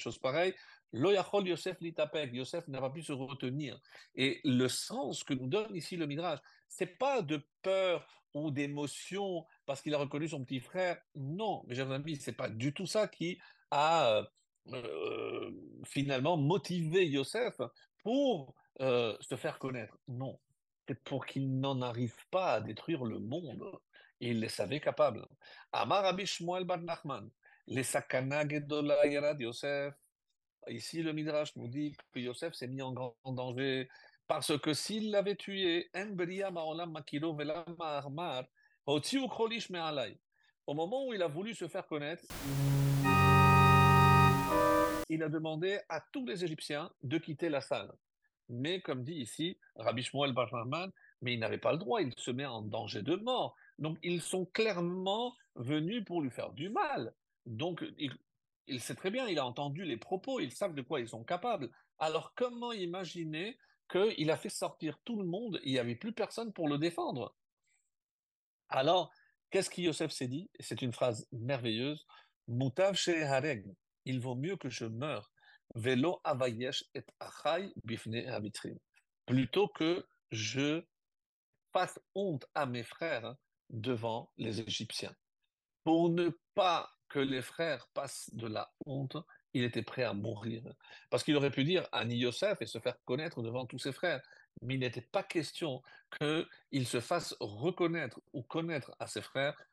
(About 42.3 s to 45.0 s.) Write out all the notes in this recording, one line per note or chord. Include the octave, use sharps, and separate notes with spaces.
C#3
F#2 C#3 G4 A#5 D#6
D#4 B4 D5